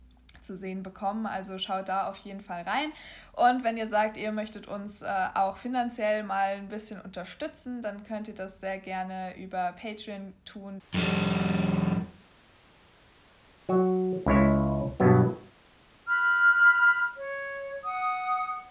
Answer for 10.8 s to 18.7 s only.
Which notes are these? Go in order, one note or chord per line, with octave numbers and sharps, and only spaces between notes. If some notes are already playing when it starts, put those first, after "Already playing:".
F2 G3
F#3 F#4
C#2 E4 C#5
G2 B2 F#3 B3
B5 F6 F#6
C#5
F#5 D#6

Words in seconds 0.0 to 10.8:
zu sehen bekommen. Also schaut da auf jeden Fall rein. Und wenn ihr sagt, ihr möchtet uns äh, auch finanziell mal ein bisschen unterstützen, dann könnt ihr das sehr gerne über Patreon tun.